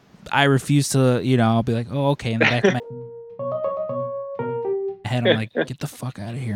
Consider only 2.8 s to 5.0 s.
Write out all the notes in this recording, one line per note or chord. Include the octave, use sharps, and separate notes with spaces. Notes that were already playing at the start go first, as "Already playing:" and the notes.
Already playing: A#4
B2
B2 C#5
D#5
C#5
D#5
B2 C#5
B2 A#4
G4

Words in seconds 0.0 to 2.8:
I refuse to you know I'll be like oh okay in the back of my